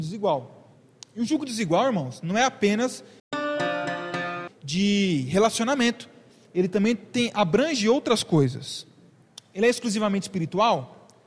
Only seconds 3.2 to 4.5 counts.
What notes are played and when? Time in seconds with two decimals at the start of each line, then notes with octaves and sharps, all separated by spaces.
3.33 D4
3.60 F3
3.87 F3
4.14 F3